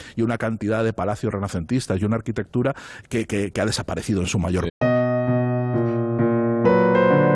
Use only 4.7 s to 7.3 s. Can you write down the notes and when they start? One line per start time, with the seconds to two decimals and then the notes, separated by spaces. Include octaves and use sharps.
4.81 B2 D#5
5.27 B2
5.74 A#2
6.19 A#2
6.64 F#3 B4
6.95 C5
7.10 D3